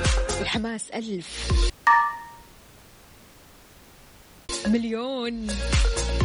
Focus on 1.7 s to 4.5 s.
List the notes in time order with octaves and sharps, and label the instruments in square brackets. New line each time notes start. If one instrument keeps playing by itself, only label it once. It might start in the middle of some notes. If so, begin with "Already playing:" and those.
[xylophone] A#5 D6 A6 A#6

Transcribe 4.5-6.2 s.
مليون.